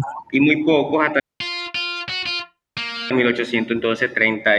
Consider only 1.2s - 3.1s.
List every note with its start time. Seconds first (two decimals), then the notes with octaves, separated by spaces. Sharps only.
1.41 F4
1.75 F4
2.09 F#4
2.26 F4
2.77 A#3